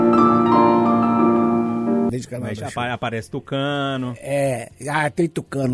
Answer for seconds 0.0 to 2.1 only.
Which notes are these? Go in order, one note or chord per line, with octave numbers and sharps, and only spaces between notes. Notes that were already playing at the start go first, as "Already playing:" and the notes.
Already playing: A#2 F3 A#3 D4 E6
E6
A#2 D6
A#5
F3 A#3 D4 C6
A#2 D6
E6
F3 A#3 D4 D6
D6
A#2
G3 A#3 D4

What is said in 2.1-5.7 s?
dentro de canal apa- aparece tucano. É, ah, tem tucano